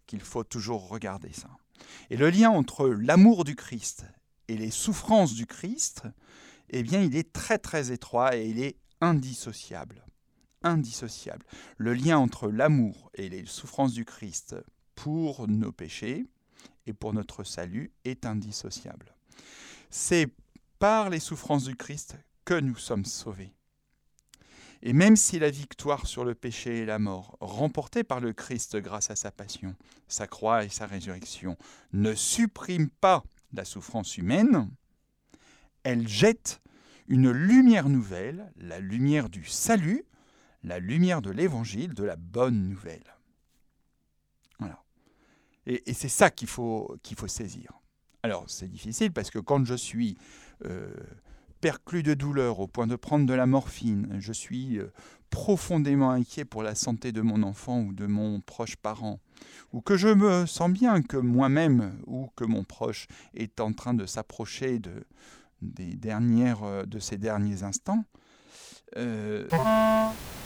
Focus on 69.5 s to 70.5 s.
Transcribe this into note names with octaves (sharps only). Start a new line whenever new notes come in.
E3
C3
A3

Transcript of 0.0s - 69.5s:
qu'il faut toujours regarder ça. Et le lien entre l'amour du Christ et les souffrances du Christ, eh bien, il est très très étroit et il est indissociable. Indissociable. Le lien entre l'amour et les souffrances du Christ pour nos péchés et pour notre salut est indissociable. C'est par les souffrances du Christ que nous sommes sauvés. Et même si la victoire sur le péché et la mort, remportée par le Christ grâce à sa passion, sa croix et sa résurrection, ne supprime pas la souffrance humaine, elle jette une lumière nouvelle, la lumière du salut, la lumière de l'évangile, de la bonne nouvelle. Voilà. Et, c'est ça qu'il faut, qu'il faut saisir. Alors c'est difficile parce que quand je suis euh, perclus de douleur au point de prendre de la morphine, je suis euh, profondément inquiet pour la santé de mon enfant ou de mon proche parent, ou que je me sens bien que moi-même ou que mon proche est en train de s'approcher de, des dernières, euh, de ces derniers instants, euh,